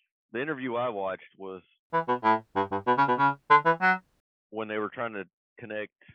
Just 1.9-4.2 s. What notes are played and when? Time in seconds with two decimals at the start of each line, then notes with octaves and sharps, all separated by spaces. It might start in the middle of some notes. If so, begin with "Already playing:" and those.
1.93 E3
2.08 B2
2.24 A2
2.56 G2
2.71 G2
2.87 B2
2.98 C#3
3.08 B2
3.19 C#3
3.50 D3
3.65 E3
3.82 F#3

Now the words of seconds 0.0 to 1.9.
the interview I watched was